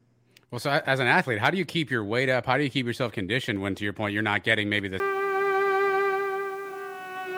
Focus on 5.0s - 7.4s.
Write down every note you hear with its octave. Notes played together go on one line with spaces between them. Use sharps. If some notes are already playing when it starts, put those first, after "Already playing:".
Already playing: G4
F#4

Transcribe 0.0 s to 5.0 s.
Well, so as an athlete, how do you keep your weight up? How do you keep yourself conditioned when, to your point, you're not getting maybe the